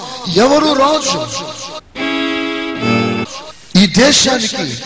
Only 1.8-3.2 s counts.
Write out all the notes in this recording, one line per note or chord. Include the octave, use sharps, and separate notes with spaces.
C#4 E4 G#4
G2 A#2 A4